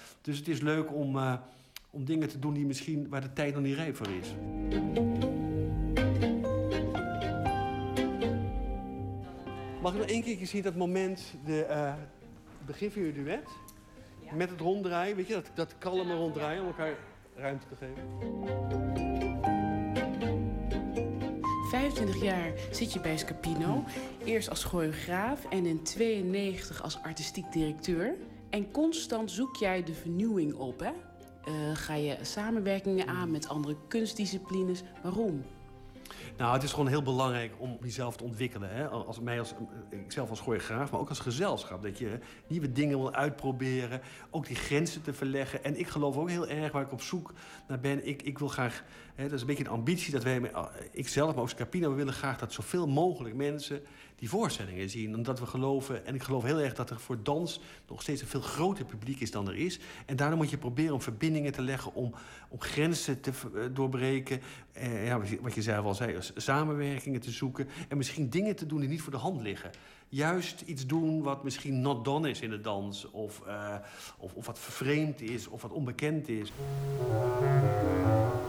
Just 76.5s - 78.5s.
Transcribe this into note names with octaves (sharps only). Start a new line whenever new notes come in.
C#3
B2
A2
B2
C#3
G#2
F#2
A2
B2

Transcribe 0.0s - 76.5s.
dus het is leuk om... eh, om dingen te doen die misschien waar de tijd nog niet rijp voor is. Mag ik nog één keer zien dat moment, de, eh, het begin van je duet? Met het ronddraaien, weet je, dat, dat kalme ronddraaien om elkaar ruimte te geven. 25 jaar zit je bij Scapino. Eerst als choreograaf en in 92 als artistiek directeur. En constant zoek jij de vernieuwing op, hè? Eh, ga je samenwerkingen aan met andere kunstdisciplines. Waarom? Nou, het is gewoon heel belangrijk om jezelf te ontwikkelen. Hè? Als, mij als, ikzelf als choreograaf, maar ook als gezelschap. Dat je nieuwe dingen wil uitproberen. Ook die grenzen te verleggen. En ik geloof ook heel erg waar ik op zoek naar ben. Ik, ik wil graag, hè, dat is een beetje een ambitie dat wij, ah, ikzelf, maar ook Scapino, we willen graag dat zoveel mogelijk mensen die voorstellingen zien. Omdat we geloven, en ik geloof heel erg dat er voor dans nog steeds een veel groter publiek is dan er is. En daarom moet je proberen om verbindingen te leggen, om, om grenzen te eh, doorbreken. Eh, ja, wat je- zelf al zei, samenwerkingen te zoeken. En misschien dingen te doen die niet voor de hand liggen. Juist iets doen wat misschien not done is in de dans. Of, eh, of, of wat vervreemd is, of wat onbekend is.